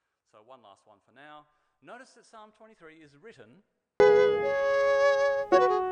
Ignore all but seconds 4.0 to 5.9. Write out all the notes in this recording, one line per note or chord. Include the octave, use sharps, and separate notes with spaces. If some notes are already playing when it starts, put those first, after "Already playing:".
Already playing: G#4 B4
C#5
F#4 C#5
B4
G#4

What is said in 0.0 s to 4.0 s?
so one last one for now. Notice that Psalm 23 is written